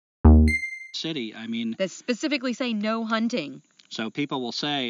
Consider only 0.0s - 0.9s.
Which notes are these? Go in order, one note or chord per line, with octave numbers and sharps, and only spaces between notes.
D#2
C7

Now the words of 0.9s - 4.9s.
city. I mean, That specifically say no hunting. So people will say,